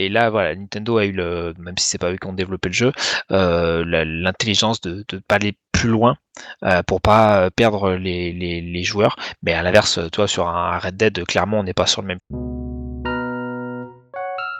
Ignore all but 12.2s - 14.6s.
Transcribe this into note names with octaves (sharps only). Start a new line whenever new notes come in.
C#2 B2
B2 B4 A#5 F6
C#5 F#5
E6 F6